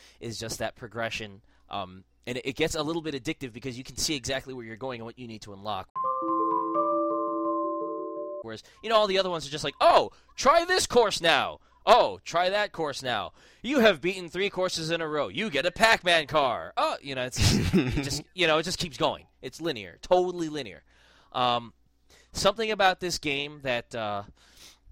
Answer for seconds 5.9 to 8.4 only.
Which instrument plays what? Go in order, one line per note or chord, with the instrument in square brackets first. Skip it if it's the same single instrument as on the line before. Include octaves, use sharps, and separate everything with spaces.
[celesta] C6
C5 D6
E4
C6
A4
B5
E4
D5 D6
E4
A4 C6
E4
D5 C6
F#4
A4
F#4
D5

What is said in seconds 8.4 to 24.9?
Whereas you know all the other ones are just like, oh, try this course now. Oh, try that course now. You have beaten three courses in a row. You get a Pac-Man car. Oh, you know, it's it just you know, it just keeps going. It's linear, totally linear. Um, something about this game that uh,